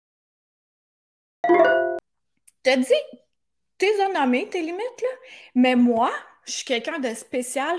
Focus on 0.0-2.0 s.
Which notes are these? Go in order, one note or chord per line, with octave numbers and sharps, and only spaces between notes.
F5
F4
G4
E5
C5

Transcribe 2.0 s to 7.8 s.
te dis, t'es nommé tes limites, là, mais moi, je suis quelqu'un de spécial,